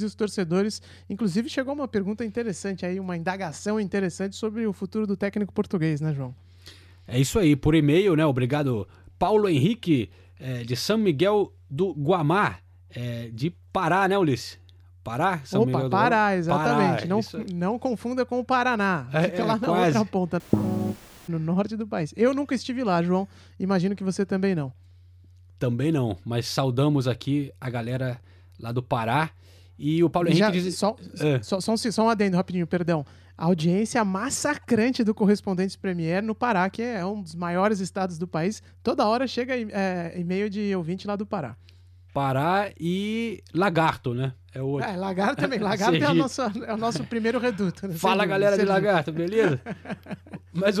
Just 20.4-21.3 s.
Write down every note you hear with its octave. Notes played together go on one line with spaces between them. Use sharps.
G#2 B2 F3 F#3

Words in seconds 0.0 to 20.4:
e os torcedores. Inclusive chegou uma pergunta interessante aí, uma indagação interessante sobre o futuro do técnico português, né, João? É isso aí, por e-mail, né? Obrigado Paulo Henrique, é, de São Miguel do Guamá, é, de Pará, né, Ulisses? Pará? São Opa, Miguel Pará, exatamente. Pará, não, não confunda com o Paraná. É, Fica é, lá na quase. outra ponta,